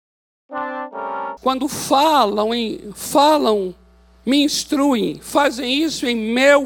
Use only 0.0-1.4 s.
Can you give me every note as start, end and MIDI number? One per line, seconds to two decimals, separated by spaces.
0.52 0.83 60
0.52 0.83 62
0.93 1.30 48
0.93 1.30 55
0.93 1.30 57
0.93 1.30 61
0.93 1.30 69
0.93 1.30 70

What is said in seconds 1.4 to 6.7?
quando falam, em, falam, me instruem, fazem isso em meu